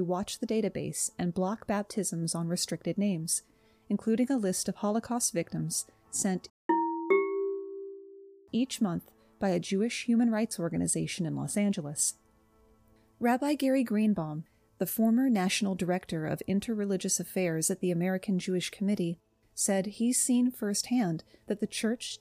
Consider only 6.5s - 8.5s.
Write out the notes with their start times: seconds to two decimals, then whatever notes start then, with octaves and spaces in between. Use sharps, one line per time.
6.69 E4
7.10 G4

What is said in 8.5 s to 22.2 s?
each month by a Jewish human rights organization in Los Angeles. Rabbi Gary Greenebaum, the former national director of interreligious affairs at the American Jewish Committee, said he's seen firsthand that the church